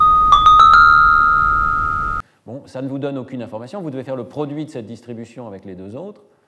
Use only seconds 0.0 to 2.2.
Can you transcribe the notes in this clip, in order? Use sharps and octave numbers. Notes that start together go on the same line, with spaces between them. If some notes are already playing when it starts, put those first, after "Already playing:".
Already playing: D#6
D6
D#6
E6
F6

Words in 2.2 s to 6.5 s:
Bon, ça ne vous donne aucune information. Vous devez faire le produit de cette distribution avec les deux autres,